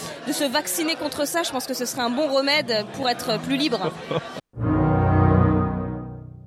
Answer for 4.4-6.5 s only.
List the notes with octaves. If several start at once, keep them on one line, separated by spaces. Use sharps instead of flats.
B1 F#2 D#3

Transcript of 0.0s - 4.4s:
de se vacciner contre ça. Je pense que ce serait un bon remède pour être plus libre.